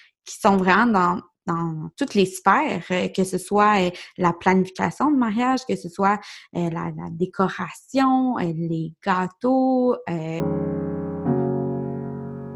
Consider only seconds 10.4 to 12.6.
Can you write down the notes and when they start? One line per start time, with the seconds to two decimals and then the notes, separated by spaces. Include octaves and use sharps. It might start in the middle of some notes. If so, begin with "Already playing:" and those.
Already playing: F2 D#3 G#3 C#4
11.25 C#3 F#3 A#3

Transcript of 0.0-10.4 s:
qui sont vraiment dans dans toutes les sphères, euh, que ce soit euh, la planification de mariage, que ce soit euh, la, décoration, les gâteaux,